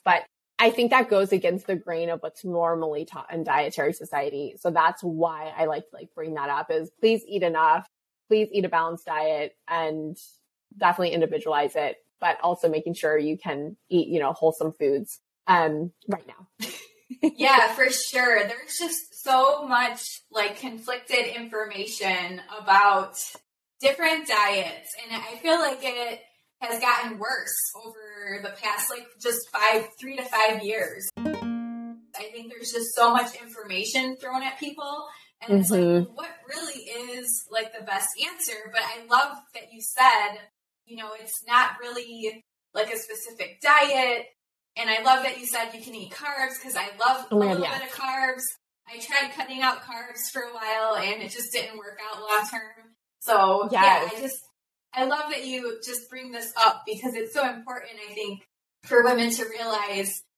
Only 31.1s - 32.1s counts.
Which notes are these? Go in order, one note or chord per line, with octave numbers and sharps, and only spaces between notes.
A#3
D#4
A#4
A#3